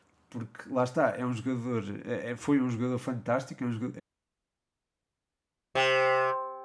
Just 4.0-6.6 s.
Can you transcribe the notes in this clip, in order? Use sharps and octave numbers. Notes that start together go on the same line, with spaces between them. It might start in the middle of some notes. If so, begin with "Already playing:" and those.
C3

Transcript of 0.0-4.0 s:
porque lá está, é um jogador, é, é, foi um jogador fantástico, é, um jogador,